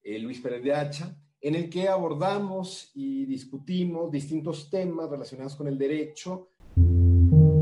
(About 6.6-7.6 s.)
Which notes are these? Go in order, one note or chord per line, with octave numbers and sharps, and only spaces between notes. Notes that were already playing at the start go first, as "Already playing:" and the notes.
F2
D#3